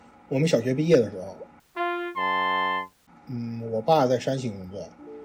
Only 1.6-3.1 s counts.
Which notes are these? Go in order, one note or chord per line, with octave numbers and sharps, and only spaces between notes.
F4
F#2 A5 C6